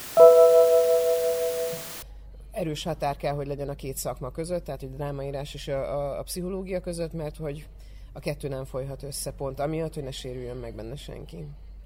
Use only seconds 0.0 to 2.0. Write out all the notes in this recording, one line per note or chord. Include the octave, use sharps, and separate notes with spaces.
B4 E5